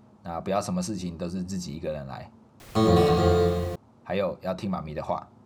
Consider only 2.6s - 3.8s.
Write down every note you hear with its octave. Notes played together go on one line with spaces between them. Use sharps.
A2
F2
D3
E2
F2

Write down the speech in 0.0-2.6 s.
那不要什么事情都是自己一个人来，